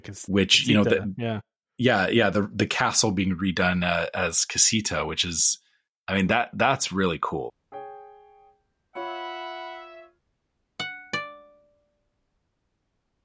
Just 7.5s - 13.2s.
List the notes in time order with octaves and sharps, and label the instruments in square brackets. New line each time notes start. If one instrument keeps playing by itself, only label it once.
[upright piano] G#4 C#5 G5
[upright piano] F4 C#5 [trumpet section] E5 [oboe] F#5 [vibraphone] B5
[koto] F#5
D5